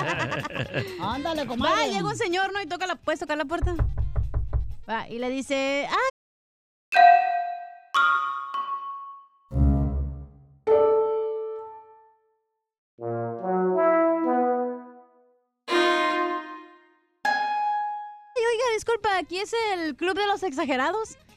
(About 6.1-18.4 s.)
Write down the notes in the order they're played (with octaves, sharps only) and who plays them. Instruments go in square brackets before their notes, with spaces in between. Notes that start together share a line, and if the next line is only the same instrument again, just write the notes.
[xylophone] F5 F#5 G6 D#7 E7
C#6 D#6 F6
C#6
[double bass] C#2
[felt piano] A4 D5
[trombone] A#2
F#3
E4
B3
[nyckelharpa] D#4 F4
[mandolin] G#5